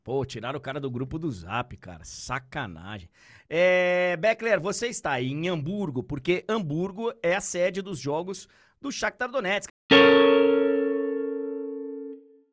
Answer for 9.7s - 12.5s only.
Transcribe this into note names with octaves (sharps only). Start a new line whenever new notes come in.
C#4 A4 A#4 C#5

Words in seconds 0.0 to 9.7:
Pô, tiraram o cara do grupo do Zap, cara. Sacanagem. É, Beckler, você está aí em Hamburgo, porque Hamburgo é a sede dos jogos do Shakhtar Donetsk.